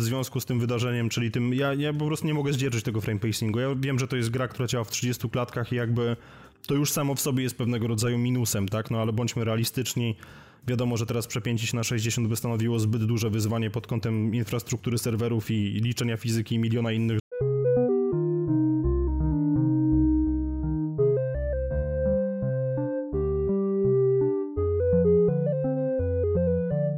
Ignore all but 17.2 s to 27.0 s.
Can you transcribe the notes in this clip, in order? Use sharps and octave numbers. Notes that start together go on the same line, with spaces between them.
B4
C3 G#4
B4
B3
G4
D#3 F4
C3 D#4
C2 F4
D#4
D#3 D#4
D4
C3 D#4
C2
C2
D#3
C3 G#4
C5
C2 D5
C5
D2 C5
G3
C3
D4
D2 G4
G3
C3
D4
F2 G#4
B4
F3
G#4
D3 B4
D5
C5
C4
C5
F2 B4
G#4
F3 C5
B4
D3 D5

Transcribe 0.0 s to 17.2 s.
związku z tym wydarzeniem, czyli tym, ja, ja po prostu nie mogę zdzierżyć tego frame pacingu. Ja wiem, że to jest gra, która działa w 30 klatkach i jakby to już samo w sobie jest pewnego rodzaju minusem, tak? No ale bądźmy realistyczni. Wiadomo, że teraz przepięcie na 60 by stanowiło zbyt duże wyzwanie pod kątem infrastruktury serwerów i liczenia fizyki i miliona innych